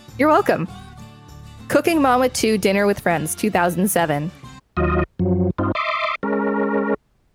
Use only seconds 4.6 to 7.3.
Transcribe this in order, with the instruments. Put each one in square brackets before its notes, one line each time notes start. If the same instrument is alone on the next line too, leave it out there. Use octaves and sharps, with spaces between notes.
[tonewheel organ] D#2 F#3 F4 D#5
F#2 F3 F#3
G2 C4 D#4 F4
D#5 E5 C6 D6
G#3 C#4 A#4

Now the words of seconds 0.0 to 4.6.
You're welcome. Cooking Mama 2 Dinner with Friends 2007.